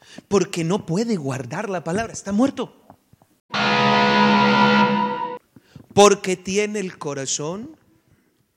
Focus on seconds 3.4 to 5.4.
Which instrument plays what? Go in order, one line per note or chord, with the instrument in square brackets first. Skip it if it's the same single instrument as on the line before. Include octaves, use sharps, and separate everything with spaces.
[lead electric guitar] G#3 F4 [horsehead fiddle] B4 A#5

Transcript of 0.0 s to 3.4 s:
porque no puede guardar la palabra, está muerto,